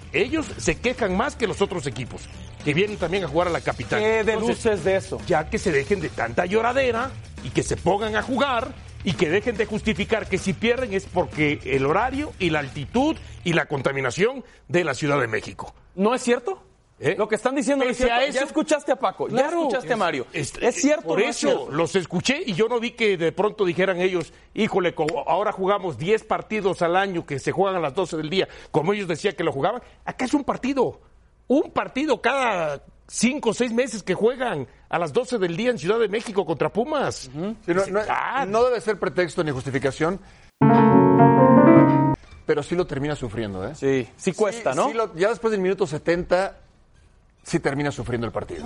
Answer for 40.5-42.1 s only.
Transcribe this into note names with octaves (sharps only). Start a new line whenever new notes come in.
C#3 A3
A#3
A3
F#3 A#3 C#4
C#3 A#3
C4
F#3 A#3 C#4
D4
E4
C#3 D#4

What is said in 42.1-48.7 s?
pero sí lo termina sufriendo, ¿eh? Sí, sí cuesta, Sí, ¿no? sí lo- ya después del minuto 70, sí termina sufriendo el partido.